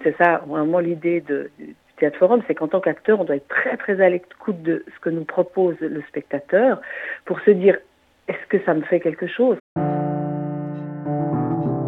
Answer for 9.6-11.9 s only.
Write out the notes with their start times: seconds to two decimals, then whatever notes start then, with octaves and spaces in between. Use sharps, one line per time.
9.76 D3 F3
11.05 D3
11.19 E3
11.33 B2 D3
11.48 E3
11.57 D3
11.65 C3